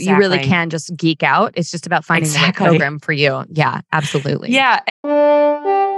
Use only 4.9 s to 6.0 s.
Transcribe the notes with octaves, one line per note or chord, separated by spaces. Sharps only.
D4
G4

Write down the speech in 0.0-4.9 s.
you really can just geek out. It's just about finding exactly. the right program for you. Yeah, absolutely. Yeah.